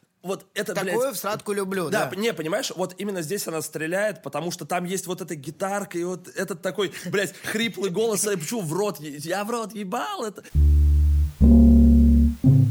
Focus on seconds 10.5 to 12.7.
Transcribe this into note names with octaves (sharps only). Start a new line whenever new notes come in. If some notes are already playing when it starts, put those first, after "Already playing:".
D2
C#2 G3 A#3
A2 C#3 C4